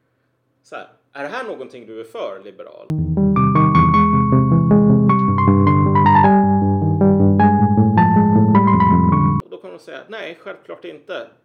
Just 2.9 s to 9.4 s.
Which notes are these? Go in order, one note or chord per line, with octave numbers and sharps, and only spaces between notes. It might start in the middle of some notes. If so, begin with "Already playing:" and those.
Already playing: D#3
E2
G3
C3 D6
D#3 C#6
E2 C#6
G#3 C#6
C3
C3
E3
G#3
C3
G3 C#6
G2
C6
G2
D3 C6
G3
B5
G2 A#5
A5
G3 G#5
G2
G2
D#3
G3
G2
G#3 G#5
A2
A2
F3 A5
G#3
A2
G3 B5
C6
F2
B5
F2
D3 C#6